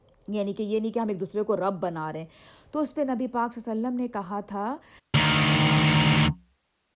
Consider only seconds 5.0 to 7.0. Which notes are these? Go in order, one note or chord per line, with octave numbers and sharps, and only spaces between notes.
D2 D#3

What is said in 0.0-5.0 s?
یعنی کہ یہ نہیں کہ ہم ایک دوسرے کو رب بنا رہے ہیں. تو اس پہ نبی پاک صلی اللہ علیہ وسلم نے کہا تھا